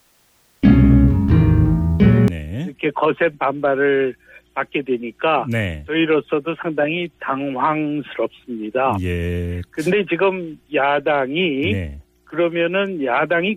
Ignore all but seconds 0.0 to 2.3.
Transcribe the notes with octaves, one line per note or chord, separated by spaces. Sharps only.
C2 B2 G#3 C#4
F#2
A1 E2 D#3
E2
A#2 F#3 G#3